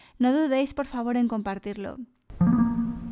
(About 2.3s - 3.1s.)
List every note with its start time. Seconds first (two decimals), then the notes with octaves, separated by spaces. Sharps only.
2.41 F3
2.47 A#3
2.53 B3
2.58 A#3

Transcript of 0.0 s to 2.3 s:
no dudéis por favor en compartirlo.